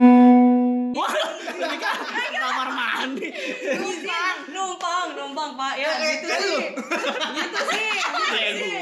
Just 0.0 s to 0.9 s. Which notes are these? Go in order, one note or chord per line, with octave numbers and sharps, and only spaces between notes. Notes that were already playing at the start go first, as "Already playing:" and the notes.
Already playing: B3